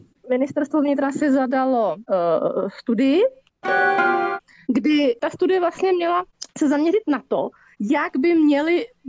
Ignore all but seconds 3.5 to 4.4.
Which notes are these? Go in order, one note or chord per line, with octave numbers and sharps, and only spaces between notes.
F#4 G4 C#5 F#6
F4 F6